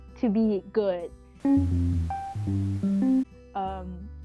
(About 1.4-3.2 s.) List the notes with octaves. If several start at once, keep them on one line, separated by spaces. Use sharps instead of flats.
C#4
F2
F2
E2
G5
G#2
G2
G3
C4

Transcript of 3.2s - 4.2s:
Um,